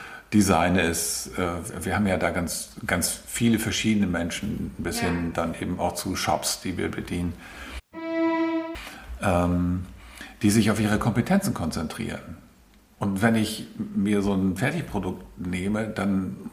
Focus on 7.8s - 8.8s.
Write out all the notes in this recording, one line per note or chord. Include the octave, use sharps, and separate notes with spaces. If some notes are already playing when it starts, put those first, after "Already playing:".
E4